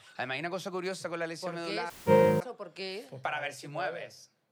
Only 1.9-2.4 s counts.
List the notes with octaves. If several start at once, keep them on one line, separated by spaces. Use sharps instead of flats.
G#2 D#3 F#3 A#4 C5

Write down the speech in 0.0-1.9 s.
Además, hay una cosa curiosa con la lesión ¿Por qué medular.